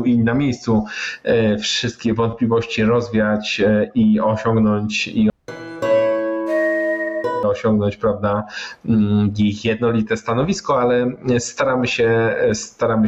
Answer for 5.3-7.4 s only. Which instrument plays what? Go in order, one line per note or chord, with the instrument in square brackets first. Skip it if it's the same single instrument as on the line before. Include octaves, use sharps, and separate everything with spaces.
[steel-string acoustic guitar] E3
A3 E4 C#5
[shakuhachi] D#5
[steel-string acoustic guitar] B4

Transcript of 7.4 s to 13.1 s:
osiągnąć, prawda, mm, ich jednolite stanowisko, ale staramy się, staramy